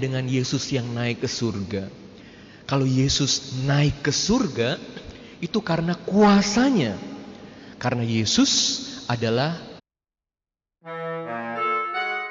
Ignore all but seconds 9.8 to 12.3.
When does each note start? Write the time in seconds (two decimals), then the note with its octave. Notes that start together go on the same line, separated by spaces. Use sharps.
10.84 E3
11.24 A#2
11.55 F4 A4
11.94 G#3 F#4 F#5